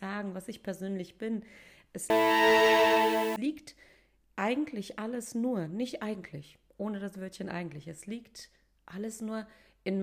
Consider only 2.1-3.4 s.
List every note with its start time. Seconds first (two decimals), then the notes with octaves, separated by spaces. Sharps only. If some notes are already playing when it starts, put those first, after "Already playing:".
Already playing: A3 E4 A4
2.31 A#5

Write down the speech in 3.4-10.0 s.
liegt eigentlich alles nur, nicht eigentlich, ohne das Wörtchen eigentlich, es liegt alles nur in